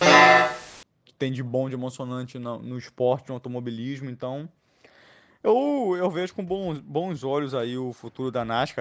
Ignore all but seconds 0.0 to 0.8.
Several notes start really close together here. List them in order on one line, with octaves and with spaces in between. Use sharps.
F3 D3 B2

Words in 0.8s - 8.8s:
que tem de bom, de emocionante no, no esporte, no automobilismo. Então, eu, eu vejo com bons, bons olhos aí o futuro da NASCAR.